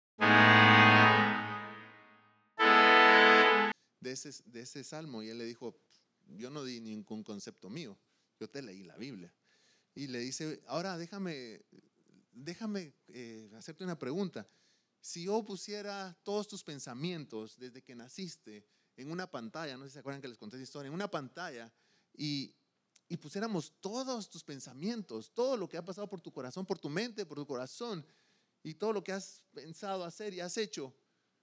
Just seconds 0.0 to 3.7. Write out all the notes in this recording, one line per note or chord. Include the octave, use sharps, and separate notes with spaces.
A2 G#3 B3 D#4 G#4
G#3 B3 E4 A4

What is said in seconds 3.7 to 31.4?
de ese, de ese salmo. Y él le dijo, yo no di ningún concepto mío, yo te leí la Biblia. Y le dice, ahora déjame, déjame eh, hacerte una pregunta si yo pusiera todos tus pensamientos desde que naciste en una pantalla, no sé si se acuerdan que les conté esa historia, en una pantalla, y, pusiéramos todos tus pensamientos, todo lo que ha pasado por tu corazón, por tu mente, por tu corazón, y todo lo que has pensado hacer y has hecho,